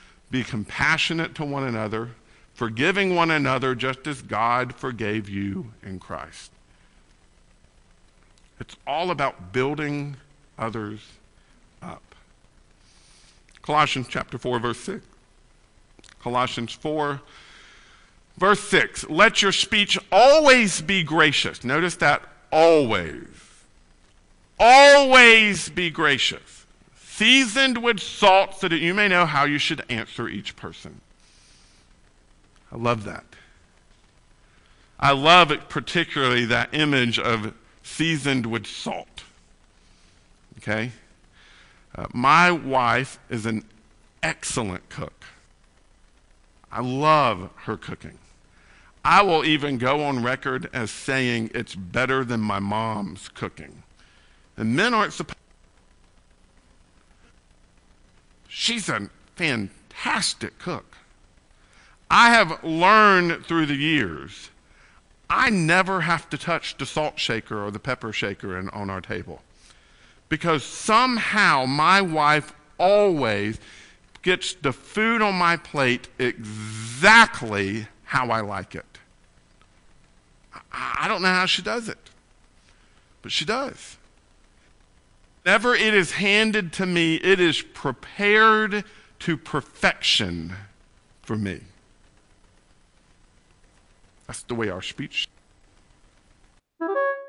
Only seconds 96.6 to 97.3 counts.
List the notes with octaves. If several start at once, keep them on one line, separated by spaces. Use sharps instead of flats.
E4
G4
C#5